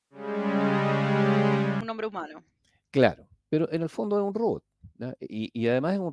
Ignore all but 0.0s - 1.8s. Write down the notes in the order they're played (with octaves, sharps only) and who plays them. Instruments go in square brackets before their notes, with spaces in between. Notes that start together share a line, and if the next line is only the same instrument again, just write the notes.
[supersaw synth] C#3 G3 G#3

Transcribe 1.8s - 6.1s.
un nombre humano. Claro, pero en el fondo es un robot. Y, además es un